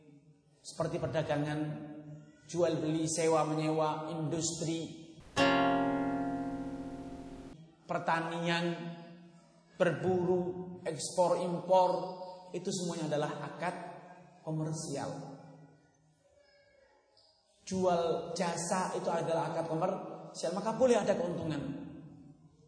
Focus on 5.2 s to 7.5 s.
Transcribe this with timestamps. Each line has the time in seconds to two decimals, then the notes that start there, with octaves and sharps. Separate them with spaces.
5.36 C3 F3 A#3 C#4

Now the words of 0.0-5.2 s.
Seperti perdagangan, jual beli, sewa menyewa, industri,